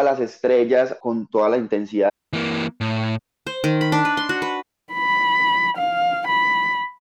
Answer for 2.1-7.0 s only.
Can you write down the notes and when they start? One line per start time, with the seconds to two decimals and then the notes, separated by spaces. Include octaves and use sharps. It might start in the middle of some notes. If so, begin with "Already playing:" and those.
2.33 E3 A#3
2.81 A2
3.47 C5
3.64 D#3
3.81 B5
3.92 D4
4.05 B4
4.17 C6
4.29 F#4
4.42 B4
4.93 B5
5.78 F5
6.28 B5